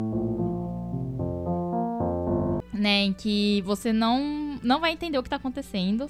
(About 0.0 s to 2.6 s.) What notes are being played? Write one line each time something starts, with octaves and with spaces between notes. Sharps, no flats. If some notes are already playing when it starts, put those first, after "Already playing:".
Already playing: A2
A#1
F3
A#1
C3
F2
F3
A#3
F2
G1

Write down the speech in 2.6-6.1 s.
Né, em que você não não vai entender o que tá acontecendo.